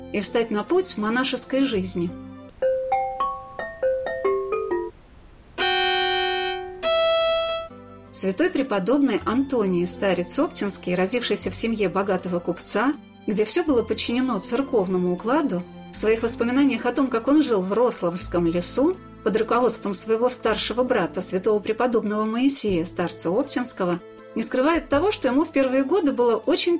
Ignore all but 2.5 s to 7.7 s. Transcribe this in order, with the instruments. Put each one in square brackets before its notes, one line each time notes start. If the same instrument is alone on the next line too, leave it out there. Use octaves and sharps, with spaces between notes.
[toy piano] C5
G5
C#6
E5
C5
E5
G4
A4
F4
[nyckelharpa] F#4 G5
E5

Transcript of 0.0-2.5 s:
и встать на путь монашеской жизни.